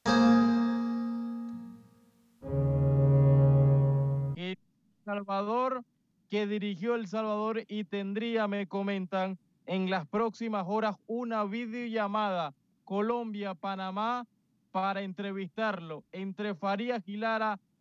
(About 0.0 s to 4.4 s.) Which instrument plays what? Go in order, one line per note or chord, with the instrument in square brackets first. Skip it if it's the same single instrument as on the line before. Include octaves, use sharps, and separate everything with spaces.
[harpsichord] A#3 G#4 C5
[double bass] D#2 C#3